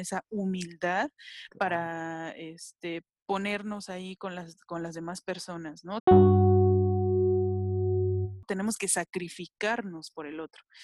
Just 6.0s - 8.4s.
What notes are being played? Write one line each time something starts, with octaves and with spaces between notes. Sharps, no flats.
G2 F#4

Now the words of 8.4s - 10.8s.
Tenemos que sacrificarnos por el otro.